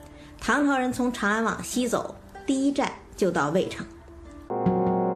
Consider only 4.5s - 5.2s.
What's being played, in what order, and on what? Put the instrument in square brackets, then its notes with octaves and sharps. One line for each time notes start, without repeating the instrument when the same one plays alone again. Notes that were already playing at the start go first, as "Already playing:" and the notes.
Already playing: [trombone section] A#2 G#3 C4 F#4 A#4
[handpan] F#3
F#3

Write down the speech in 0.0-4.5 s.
唐朝人从长安往西走，第一站就到渭城。